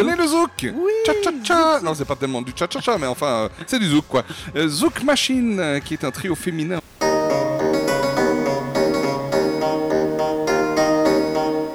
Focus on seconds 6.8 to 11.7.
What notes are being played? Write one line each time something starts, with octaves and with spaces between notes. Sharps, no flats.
D#2 D#4
C#3
D#2
C#4
C#3 B4
C#4
D#2 B3
C#3
D#2 C#4
C#4
C#3
D#2 C#4
D#3
D#2
D#3
D#2 F4
D#3 D#4
D#2 C#4
D#3